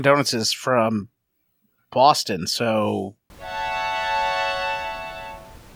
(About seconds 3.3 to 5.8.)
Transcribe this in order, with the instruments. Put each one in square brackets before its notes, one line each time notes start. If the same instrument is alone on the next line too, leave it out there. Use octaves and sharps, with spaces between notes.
[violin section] C#5 E5 F#5 A5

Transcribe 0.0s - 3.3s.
Donuts is from Boston, so